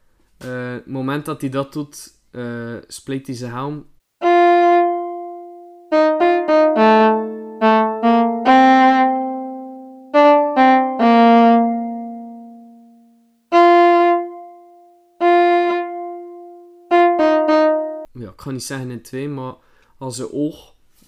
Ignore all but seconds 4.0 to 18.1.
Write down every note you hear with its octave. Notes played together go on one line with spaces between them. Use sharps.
F4
D#4
F4
D#4
A3
A3
A#3
C4
D4
C4
A#3
F4
F4
F4
D#4
D#4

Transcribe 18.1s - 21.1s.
Ja, ik ga niet zeggen in twee, maar als zijn oog.